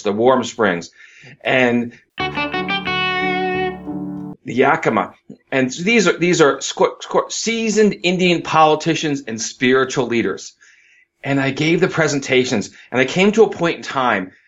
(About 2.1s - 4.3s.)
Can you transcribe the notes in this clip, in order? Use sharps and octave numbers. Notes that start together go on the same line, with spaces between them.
D2 F#4
D4
D3 F#3 F#4
G4
D2 F#4
D3 F#3
D2
D3 F#3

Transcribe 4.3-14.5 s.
the Yakima. And these are, these are seasoned Indian politicians and spiritual leaders. And I gave the presentations and I came to a point in time